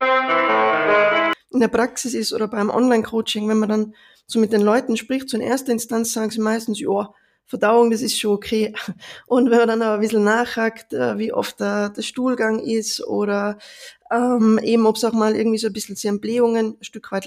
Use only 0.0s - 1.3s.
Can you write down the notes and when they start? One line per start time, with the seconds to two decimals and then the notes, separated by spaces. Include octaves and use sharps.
0.01 C4
0.28 E3
0.48 A2
0.71 D#3
0.86 G#3
1.11 E4